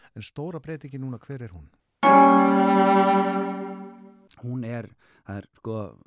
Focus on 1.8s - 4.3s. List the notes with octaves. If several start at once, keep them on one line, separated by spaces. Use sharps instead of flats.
G3 A#3 C#4 C#5 G#5 C#6